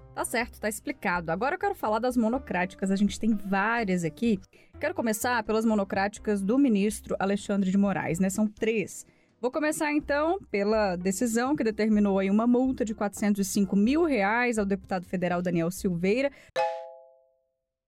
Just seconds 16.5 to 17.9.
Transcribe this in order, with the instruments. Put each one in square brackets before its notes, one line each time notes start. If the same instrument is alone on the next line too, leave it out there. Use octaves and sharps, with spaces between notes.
[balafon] C5 E5 G#5